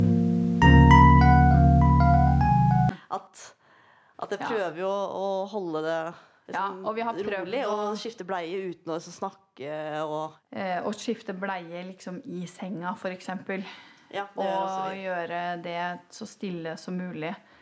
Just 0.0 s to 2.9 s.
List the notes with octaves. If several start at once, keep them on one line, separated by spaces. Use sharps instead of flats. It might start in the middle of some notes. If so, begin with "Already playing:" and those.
Already playing: G#2 F3 A#3
D2 C#3 F3 A#3 A#5
B5
F#5
D2 C#3 F3 A#3 F5
B5
F5
F#5
G5
C2 C3 D#3 F#3 G#5
F#5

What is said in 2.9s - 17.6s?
At, at jeg prøver jo å holde det liksom, ja, og vi har rolig å... skifte bleie uten å snakke og eh, Å skifte bleie liksom i senga, f.eks. Ja, og gjøre det så stille som mulig.